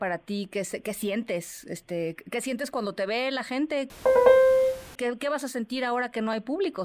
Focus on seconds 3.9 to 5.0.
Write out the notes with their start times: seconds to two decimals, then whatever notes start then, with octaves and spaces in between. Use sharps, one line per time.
4.06 C5
4.16 B4
4.26 C5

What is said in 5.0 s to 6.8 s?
¿Qué, ¿Qué, vas a sentir ahora que no hay público?